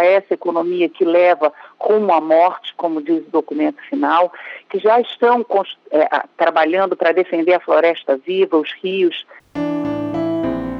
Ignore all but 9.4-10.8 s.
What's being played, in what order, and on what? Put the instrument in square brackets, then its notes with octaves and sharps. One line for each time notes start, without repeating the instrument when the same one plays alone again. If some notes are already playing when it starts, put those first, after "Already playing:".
[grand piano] E3 D4
A2 D4
E3 E4
A#1 C4